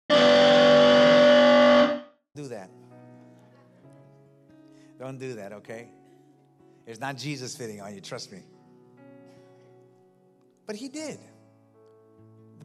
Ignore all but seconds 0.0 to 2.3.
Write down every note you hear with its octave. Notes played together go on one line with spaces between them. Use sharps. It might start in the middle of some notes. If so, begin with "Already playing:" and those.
B3 D4